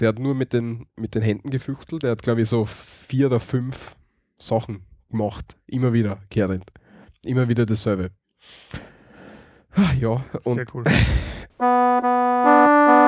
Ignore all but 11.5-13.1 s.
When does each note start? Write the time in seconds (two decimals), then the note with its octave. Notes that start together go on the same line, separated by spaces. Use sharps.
11.61 B3
12.03 B3
12.45 D4
12.87 B3